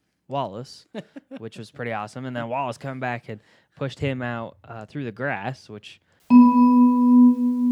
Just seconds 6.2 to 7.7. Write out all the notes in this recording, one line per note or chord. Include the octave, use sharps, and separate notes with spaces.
B3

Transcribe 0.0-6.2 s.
Wallace, which was pretty awesome, and then Wallace coming back and pushed him out uh, through the grass, which